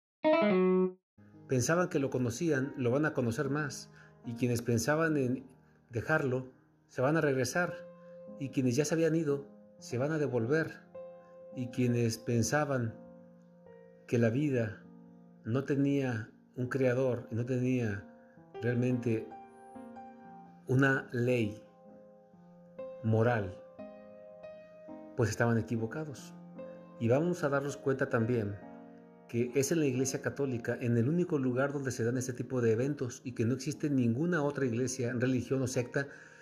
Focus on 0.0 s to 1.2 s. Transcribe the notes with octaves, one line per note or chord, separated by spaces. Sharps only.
D#4
E4
G#3
F#3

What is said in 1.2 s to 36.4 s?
pensaban que lo conocían lo van a conocer más y quienes pensaban en dejarlo se van a regresar y quienes ya se habían ido se van a devolver y quienes pensaban que la vida no tenía un creador y no tenía realmente una ley moral, pues estaban equivocados. Y vamos a darnos cuenta también que es en la Iglesia Católica, en el único lugar donde se dan este tipo de eventos y que no existe ninguna otra iglesia, religión o secta